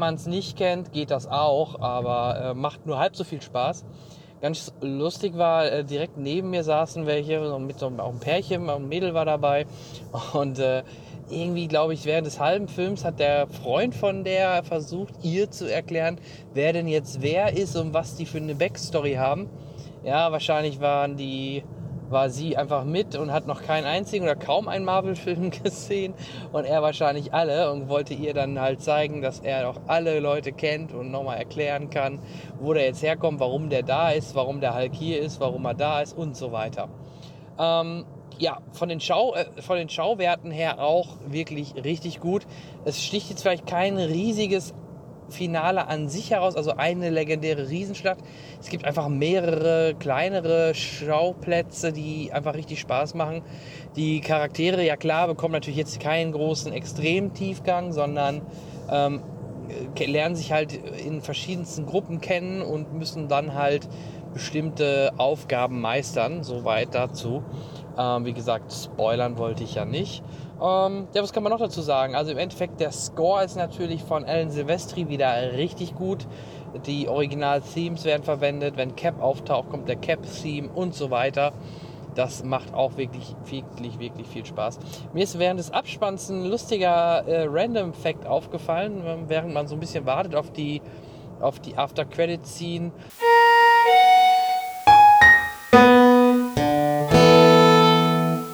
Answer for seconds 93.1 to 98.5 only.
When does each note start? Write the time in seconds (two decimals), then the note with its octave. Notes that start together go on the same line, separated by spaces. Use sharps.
93.21 A#4
93.87 F#5
94.87 G#5
95.21 A#6
95.73 B3
96.57 D3
97.11 E3 B3 A4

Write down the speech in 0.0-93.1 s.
man es nicht kennt, geht das auch, aber äh, macht nur halb so viel Spaß. Ganz lustig war, äh, direkt neben mir saßen welche, mit so einem, auch ein Pärchen, ein Mädel war dabei. Und äh, irgendwie, glaube ich, während des halben Films hat der Freund von der versucht, ihr zu erklären, wer denn jetzt wer ist und was die für eine Backstory haben. Ja, wahrscheinlich waren die war sie einfach mit und hat noch keinen einzigen oder kaum einen Marvel-Film gesehen und er wahrscheinlich alle und wollte ihr dann halt zeigen, dass er auch alle Leute kennt und nochmal erklären kann, wo der jetzt herkommt, warum der da ist, warum der Hulk hier ist, warum er da ist und so weiter. Ähm, ja, von den, Schau, äh, von den Schauwerten her auch wirklich richtig gut. Es sticht jetzt vielleicht kein riesiges Finale an sich heraus, also eine legendäre Riesenschlacht. Es gibt einfach mehrere kleinere Schauplätze, die einfach richtig Spaß machen. Die Charaktere, ja klar, bekommen natürlich jetzt keinen großen Extremtiefgang, sondern ähm, lernen sich halt in verschiedensten Gruppen kennen und müssen dann halt bestimmte Aufgaben meistern. Soweit dazu. Ähm, wie gesagt, spoilern wollte ich ja nicht. Ähm, ja, was kann man noch dazu sagen? Also im Endeffekt, der Score ist natürlich von Alan Silvestri wieder richtig gut. Die Original-Themes werden verwendet. Wenn Cap auftaucht, kommt der Cap-Theme und so weiter. Das macht auch wirklich, wirklich, wirklich viel Spaß. Mir ist während des Abspanns ein lustiger äh, Random-Fact aufgefallen, während man so ein bisschen wartet auf die, auf die After-Credit-Scene.